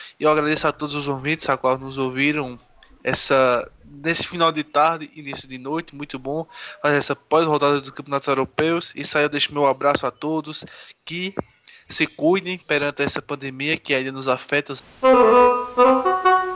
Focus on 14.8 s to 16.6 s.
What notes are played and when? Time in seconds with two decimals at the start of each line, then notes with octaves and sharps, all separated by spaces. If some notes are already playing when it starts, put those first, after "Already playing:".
15.04 C4
15.14 B3
15.22 A3
15.32 B3
15.78 B3
15.84 C4
16.05 F#4
16.25 F#4